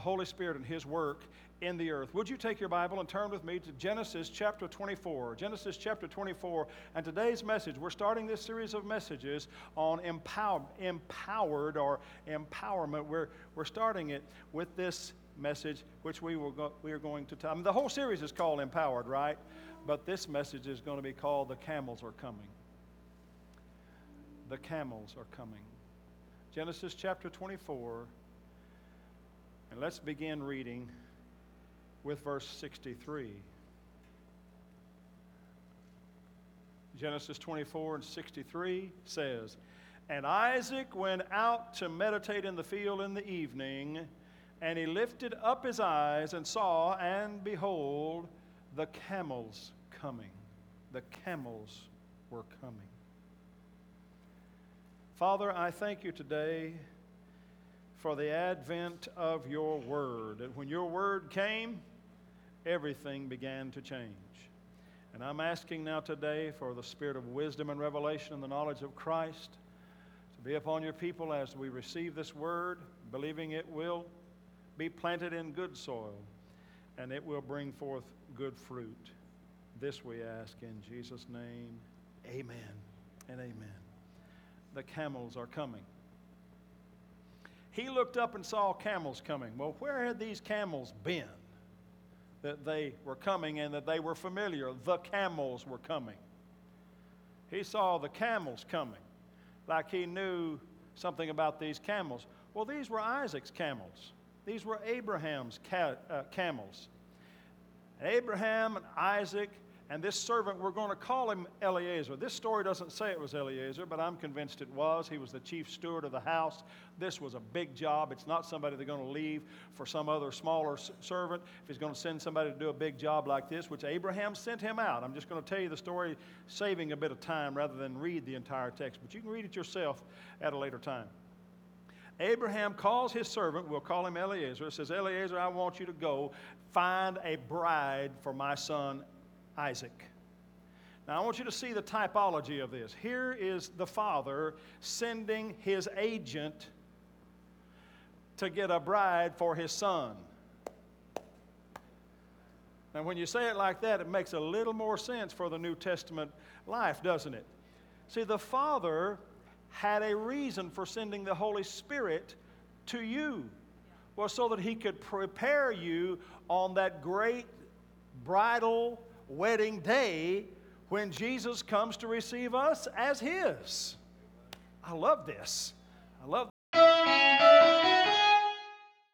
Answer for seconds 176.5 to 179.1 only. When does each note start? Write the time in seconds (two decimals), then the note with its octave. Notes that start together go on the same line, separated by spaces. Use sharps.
176.74 E4 E5
177.06 C#4
177.39 D4 E5
177.62 E4
177.84 F#4
178.06 G#4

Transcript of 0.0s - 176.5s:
Holy Spirit and His work in the earth. Would you take your Bible and turn with me to Genesis chapter 24? Genesis chapter 24. And today's message, we're starting this series of messages on empower, empowered or empowerment. We're, we're starting it with this message, which we, will go, we are going to tell. I mean, the whole series is called Empowered, right? But this message is going to be called The Camels Are Coming. The Camels Are Coming. Genesis chapter 24. And let's begin reading with verse 63. Genesis 24 and 63 says, And Isaac went out to meditate in the field in the evening, and he lifted up his eyes and saw, and behold, the camels coming. The camels were coming. Father, I thank you today for the advent of your word. That when your word came, everything began to change. And I'm asking now today for the spirit of wisdom and revelation and the knowledge of Christ to be upon your people as we receive this word, believing it will be planted in good soil and it will bring forth good fruit. This we ask in Jesus' name. Amen and amen. The camels are coming. He looked up and saw camels coming. Well, where had these camels been that they were coming and that they were familiar? The camels were coming. He saw the camels coming, like he knew something about these camels. Well, these were Isaac's camels, these were Abraham's ca- uh, camels. Abraham and Isaac and this servant, we're going to call him Eliezer. This story doesn't say it was Eliezer, but I'm convinced it was. He was the chief steward of the house. This was a big job. It's not somebody they're going to leave for some other smaller servant. If he's going to send somebody to do a big job like this, which Abraham sent him out. I'm just going to tell you the story, saving a bit of time rather than read the entire text, but you can read it yourself at a later time. Abraham calls his servant, we'll call him Eliezer, says, Eliezer, I want you to go find a bride for my son Isaac. Now, I want you to see the typology of this. Here is the father sending his agent to get a bride for his son. Now, when you say it like that, it makes a little more sense for the New Testament life, doesn't it? See, the Father had a reason for sending the Holy Spirit to you, was so that He could prepare you on that great bridal wedding day when Jesus comes to receive us as His. I love this. I love